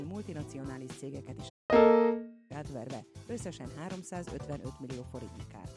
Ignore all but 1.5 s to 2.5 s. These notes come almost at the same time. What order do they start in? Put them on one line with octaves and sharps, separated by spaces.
D#5 A#3 A4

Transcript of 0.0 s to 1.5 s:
multinacionális cégeket is